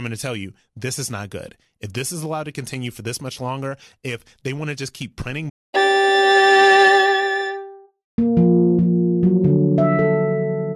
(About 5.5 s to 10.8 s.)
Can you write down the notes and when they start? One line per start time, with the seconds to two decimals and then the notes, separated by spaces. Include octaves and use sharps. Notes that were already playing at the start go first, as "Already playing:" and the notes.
5.74 G4 A6
8.18 A#3
8.37 F3
8.79 F3
9.23 F#3
9.44 D3
9.78 E5
9.99 A4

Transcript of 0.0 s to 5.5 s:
I'm going to tell you, this is not good. If this is allowed to continue for this much longer, if they want to just keep printing